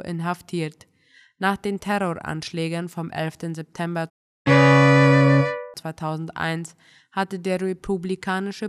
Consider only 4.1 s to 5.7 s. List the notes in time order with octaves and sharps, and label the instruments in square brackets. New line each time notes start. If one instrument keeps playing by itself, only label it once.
[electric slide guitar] C#3 [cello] B4 D5